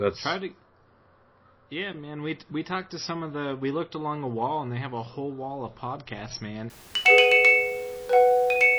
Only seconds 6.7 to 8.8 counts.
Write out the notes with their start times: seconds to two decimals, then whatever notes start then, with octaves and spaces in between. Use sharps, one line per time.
6.95 F#7
7.05 G#4 B4 F#5 C#7 E7
7.18 D#7 F#7
7.31 C#7 E7
7.45 C#7 E7
8.09 B4 F#5
8.50 D#7
8.61 C#7 E7